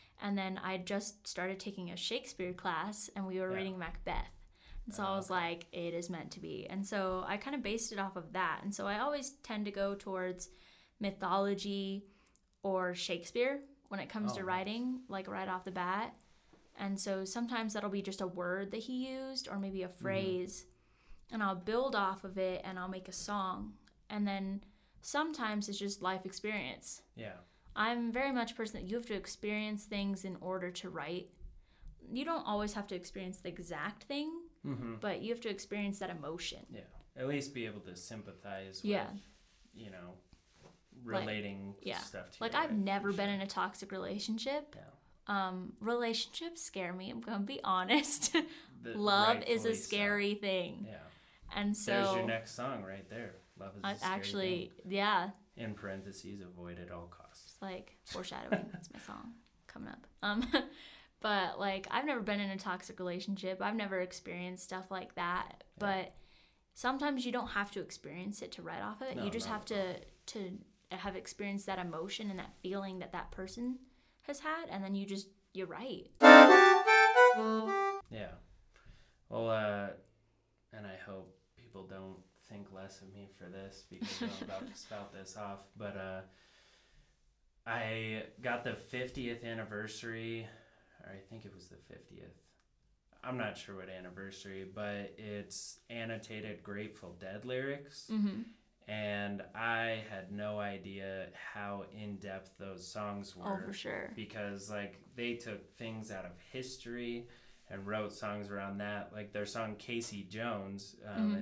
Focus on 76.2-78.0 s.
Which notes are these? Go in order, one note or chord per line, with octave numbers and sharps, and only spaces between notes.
C4 D4 D#4 A4 C5 F5
F#4 G4 A5
A4 G5
B4 F#5
A3
G4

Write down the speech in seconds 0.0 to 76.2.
And then I just started taking a Shakespeare class and we were Yeah. reading Macbeth. And so Oh, I was like, it is meant to be. And so I kind of based it off of that. And so I always tend to go towards mythology or Shakespeare when it comes Oh, to writing, like right off the bat. And so sometimes that'll be just a word that he used or maybe a Mm-hmm. phrase. And I'll build off of it and I'll make a song. And then sometimes it's just life experience. Yeah. I'm very much a person that you have to experience things in order to write. You don't always have to experience the exact thing, Mm-hmm. but you have to experience that emotion. Yeah. At least be able to sympathize Yeah. with, you know, relating yeah. stuff to you. Like I've for never been sure. in a toxic relationship. Yeah. Um, relationships scare me. I'm gonna be honest. The- Love is a rightfully so. scary thing, Yeah. and so There's your next song right there. Love is I scary actually, yeah, in parentheses, avoid at all costs. it's like foreshadowing. That's my song coming up. Um, but like I've never been in a toxic relationship. I've never experienced stuff like that. But sometimes you don't have to experience it to write off of it. No, you just have to to have experienced that emotion and that feeling that that person has had, and then you just you write.